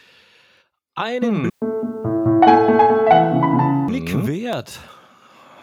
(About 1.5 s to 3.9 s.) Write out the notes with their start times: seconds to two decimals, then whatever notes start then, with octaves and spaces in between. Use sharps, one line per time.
1.62 A3
1.83 A3
2.04 A2
2.25 A2
2.42 F#5
2.47 A3 G#5
2.68 A3
2.79 G#5
2.90 A3
3.07 E5
3.11 E3 F#5
3.32 C#3
3.43 B5
3.53 C#3
3.59 A5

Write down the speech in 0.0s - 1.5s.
Einen Hm.